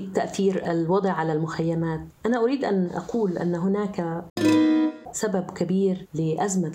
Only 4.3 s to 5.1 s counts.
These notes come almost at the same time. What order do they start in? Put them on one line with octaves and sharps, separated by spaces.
F4 D#4 B4 A#3 B3